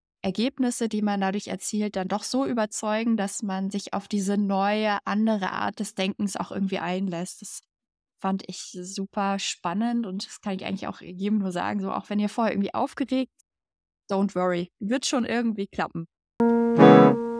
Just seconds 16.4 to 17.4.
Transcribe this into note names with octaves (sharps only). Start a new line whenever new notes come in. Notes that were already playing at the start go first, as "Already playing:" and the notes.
Already playing: A#3
C#3 E3 G#3 B3 E4